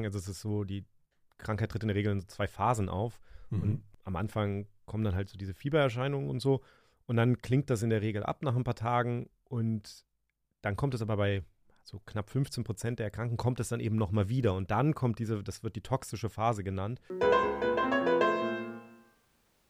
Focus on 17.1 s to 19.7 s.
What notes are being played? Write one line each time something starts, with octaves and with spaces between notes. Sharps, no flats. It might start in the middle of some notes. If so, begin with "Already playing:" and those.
Already playing: F#3
C#2 B4
C5
C#2
A#2 B4
C5
C4
C#5
F3
B4
A3 C5
A#2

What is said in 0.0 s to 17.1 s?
Also es ist so, die Krankheit tritt in der Regel in zwei Phasen auf. Mhm. Und am Anfang kommen dann halt so diese Fiebererscheinungen und so. Und dann klingt das in der Regel ab nach ein paar Tagen. Und dann kommt es aber bei so knapp 15 Prozent der Erkrankten kommt es dann eben nochmal wieder. Und dann kommt diese, das wird die toxische Phase genannt.